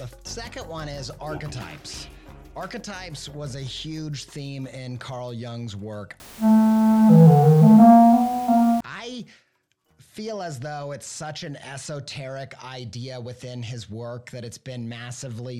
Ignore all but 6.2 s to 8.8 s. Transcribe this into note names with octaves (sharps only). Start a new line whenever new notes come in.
A3
E3
D3
D#3
A3
A#3
B3
A#3